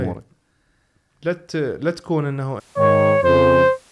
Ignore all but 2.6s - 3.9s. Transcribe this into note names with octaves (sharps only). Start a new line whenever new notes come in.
G#2 D#3 C#5
F2 C#3 C5